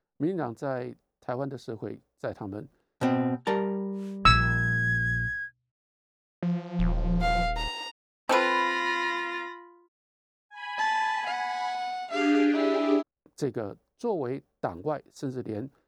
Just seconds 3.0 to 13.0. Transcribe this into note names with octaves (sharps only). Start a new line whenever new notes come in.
B2 C4
G3 A#4 A5
A#1 E6 G#6
F3
D#1
F5
A#5
C4 F4 A4 B4 B5 A#6
G#5 B5
A5
F#5
D4 G4 G#4 F5
E4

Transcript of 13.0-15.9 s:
这个作为党外，甚至连